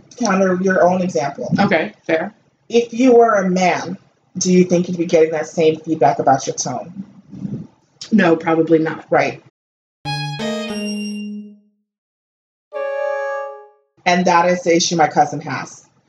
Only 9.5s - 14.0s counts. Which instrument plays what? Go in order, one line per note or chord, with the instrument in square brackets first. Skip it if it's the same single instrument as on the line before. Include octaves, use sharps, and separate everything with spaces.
[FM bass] D3 [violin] G#5
[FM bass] A3 [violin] A#3 D#5
[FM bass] G#3 [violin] F7
[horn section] G#4 C#5 D5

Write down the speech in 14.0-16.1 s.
And that is the issue my cousin has.